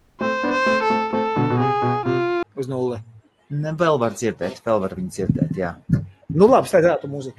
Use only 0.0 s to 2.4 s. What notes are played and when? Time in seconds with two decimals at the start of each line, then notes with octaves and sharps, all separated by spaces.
0.20 A3 C4 C5
0.43 B3 D4
0.51 C5
0.66 A3 C4
0.83 A4
0.90 A3 C4
1.13 A3 C4 A4
1.36 B2 D3
1.50 B2
1.59 C3 G#4
1.82 B2
2.05 C3 F4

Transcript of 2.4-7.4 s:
uz nulle. Ne, vēl var dzirdēt, vēl var viņu dzirdēt, jā. Nu, labi, ārā mūziku.